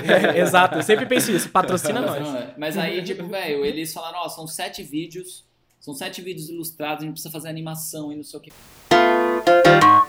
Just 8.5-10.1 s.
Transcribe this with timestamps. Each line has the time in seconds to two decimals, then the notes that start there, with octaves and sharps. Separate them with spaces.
8.91 A3 B3 F4
9.47 F4 C5
9.64 D#3 G3 F4
9.81 G#2 C#6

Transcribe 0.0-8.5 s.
Exato, eu sempre penso isso, patrocina nós. Mas aí, tipo, velho, eles falaram, ó, oh, são sete vídeos, são sete vídeos ilustrados, a gente precisa fazer animação e não sei o que.